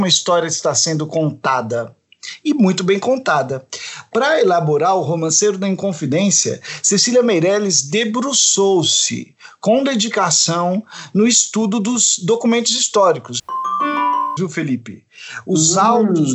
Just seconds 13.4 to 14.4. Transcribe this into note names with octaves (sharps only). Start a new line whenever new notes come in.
C6
D6
D4 C#6
B5
C6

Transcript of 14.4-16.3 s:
viu, Felipe? Os hum. autos